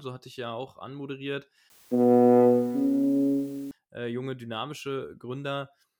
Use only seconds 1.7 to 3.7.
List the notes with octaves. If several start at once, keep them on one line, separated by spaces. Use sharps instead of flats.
B2
C#3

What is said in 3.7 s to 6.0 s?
äh, junge dynamische Gründer